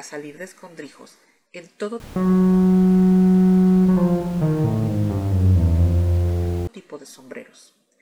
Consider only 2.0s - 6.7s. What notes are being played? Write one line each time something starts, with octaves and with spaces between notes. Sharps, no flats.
F#3
F#3
F3
D#3
A2
G#2
G2
F#2
E2
F2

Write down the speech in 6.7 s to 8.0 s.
tipo de sombreros.